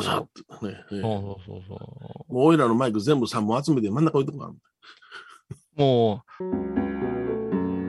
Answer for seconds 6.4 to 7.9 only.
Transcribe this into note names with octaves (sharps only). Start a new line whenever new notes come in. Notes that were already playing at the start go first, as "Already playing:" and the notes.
Already playing: F#3
C#2
C#2
B2
A3
F#2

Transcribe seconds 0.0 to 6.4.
どうぞそうねねそう そうそもう俺らのマイク全部3本集めて真ん中置いてこなう。も